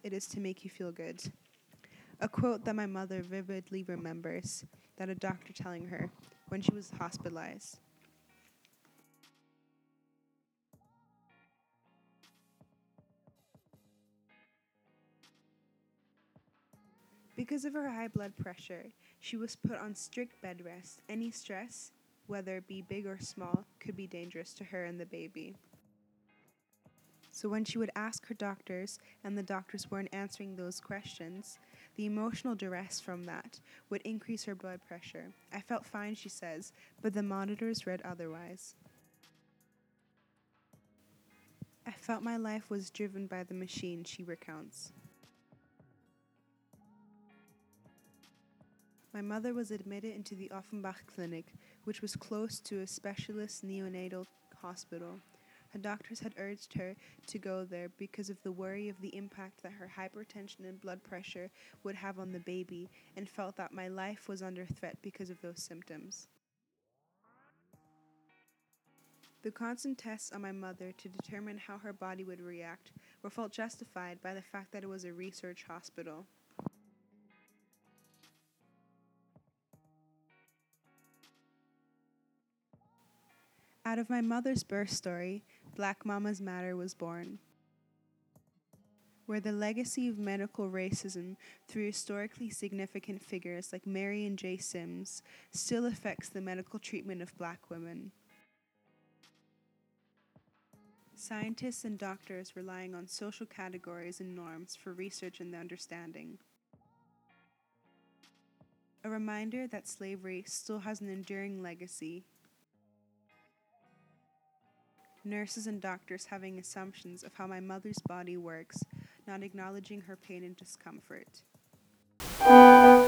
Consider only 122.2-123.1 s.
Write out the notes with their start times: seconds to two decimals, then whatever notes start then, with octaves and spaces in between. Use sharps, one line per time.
122.44 B3 G5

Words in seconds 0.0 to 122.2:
it is to make you feel good. A quote that my mother vividly remembers that a doctor telling her when she was hospitalized. Because of her high blood pressure, she was put on strict bed rest. Any stress, whether it be big or small, could be dangerous to her and the baby. So when she would ask her doctors and the doctors weren't answering those questions, the emotional duress from that would increase her blood pressure. I felt fine, she says, but the monitors read otherwise. I felt my life was driven by the machine, she recounts. My mother was admitted into the Offenbach Clinic, which was close to a specialist neonatal hospital. Her doctors had urged her to go there because of the worry of the impact that her hypertension and blood pressure would have on the baby, and felt that my life was under threat because of those symptoms. The constant tests on my mother to determine how her body would react were felt justified by the fact that it was a research hospital. Out of my mother's birth story, Black Mama's Matter was born. Where the legacy of medical racism through historically significant figures like Marion J. Sims still affects the medical treatment of black women. Scientists and doctors relying on social categories and norms for research and the understanding. A reminder that slavery still has an enduring legacy nurses and doctors having assumptions of how my mother's body works, not acknowledging her pain and discomfort.